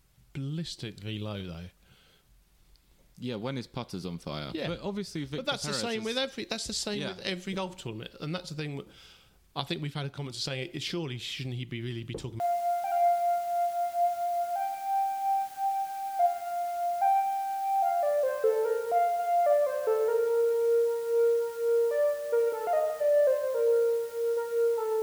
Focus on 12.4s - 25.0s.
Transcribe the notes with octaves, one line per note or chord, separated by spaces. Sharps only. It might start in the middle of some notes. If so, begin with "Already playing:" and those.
Already playing: F5
G5
F5
G5
F5
G5
F5
D5
C5
A4
A#4
F5
F5
D5
C5
A4
A#4
D5
A#4
A4
F5
D#5
D5
C5
A#4
A#4
A4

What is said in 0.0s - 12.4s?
ballistically low though. Yeah, when his putter's on fire. Yeah. but obviously, Victor but that's the same is- with every. That's the same Yeah. with every golf tournament, and that's the thing. I think we've had a comment saying, it, surely shouldn't he be really be talking